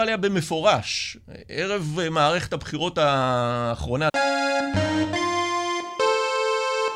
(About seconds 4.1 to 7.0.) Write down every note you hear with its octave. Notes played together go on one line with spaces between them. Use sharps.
C#4 F5 G#5
G2 D#4
F4 C6
A4 C5